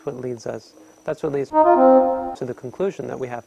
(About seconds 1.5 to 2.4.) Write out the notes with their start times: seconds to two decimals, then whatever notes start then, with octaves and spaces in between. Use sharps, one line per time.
1.53 D#4
1.65 F4
1.76 C4